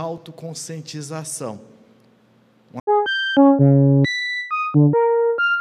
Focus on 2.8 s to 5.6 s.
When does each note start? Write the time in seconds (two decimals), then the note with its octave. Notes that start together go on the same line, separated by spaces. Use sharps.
2.87 G#4
3.06 G6
3.37 C#4
3.59 C#3
4.05 B6
4.51 D#6
4.74 D3
4.93 A#4
5.38 F6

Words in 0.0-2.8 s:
autoconscientização. Um